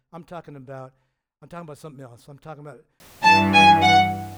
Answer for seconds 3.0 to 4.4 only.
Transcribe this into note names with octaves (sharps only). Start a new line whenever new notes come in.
G2 E3 A5
G#5
F#5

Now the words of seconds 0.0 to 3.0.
I'm talking about I'm talking about something else. I'm talking about